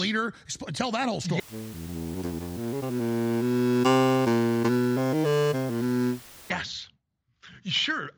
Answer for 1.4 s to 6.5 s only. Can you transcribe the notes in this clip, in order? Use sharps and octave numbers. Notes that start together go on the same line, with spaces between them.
A2
E2
F2
E2
F#2
F2
E2
F2
A#2
C#3
C3
B2
A#2
B2
C3
A#2
A#2
B2
C3
D#3
D3
C3
A#2
B2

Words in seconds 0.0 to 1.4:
leader? Tell that whole story.